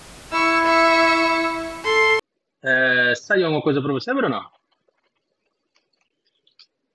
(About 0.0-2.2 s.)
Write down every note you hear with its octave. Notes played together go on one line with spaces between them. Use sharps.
E4 C#6 E6
E5 C#6
A4 C6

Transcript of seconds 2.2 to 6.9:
é, saiu alguma coisa para você, Bruno?